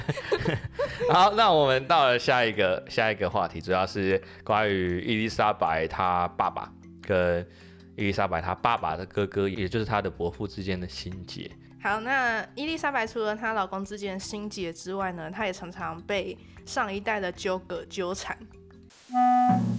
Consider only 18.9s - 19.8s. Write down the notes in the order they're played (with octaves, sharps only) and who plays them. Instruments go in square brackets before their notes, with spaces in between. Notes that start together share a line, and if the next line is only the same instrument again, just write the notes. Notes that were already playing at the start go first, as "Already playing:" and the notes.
[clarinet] B3
[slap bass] A#2 F#3 A3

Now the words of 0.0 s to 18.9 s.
好，那我们到了下一个下一个话题，主要是关于伊丽莎白她爸爸跟伊丽莎白她爸爸的哥哥，也就是她的伯父之间的心结。好，那伊丽莎白除了她老公之间的心结之外呢，她也常常被上一代的纠葛纠缠。